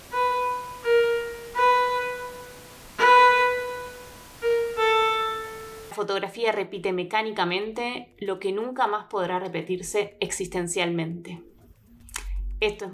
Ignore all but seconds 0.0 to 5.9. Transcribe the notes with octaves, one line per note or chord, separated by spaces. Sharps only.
B4
A#4
B4
B4
A#4
A4